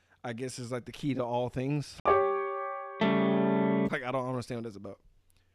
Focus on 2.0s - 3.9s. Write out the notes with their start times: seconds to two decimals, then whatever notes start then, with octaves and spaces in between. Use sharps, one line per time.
2.05 G4 C#5 D6
3.01 C#3 G3 A3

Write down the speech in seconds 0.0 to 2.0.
I guess, is like the key to all things.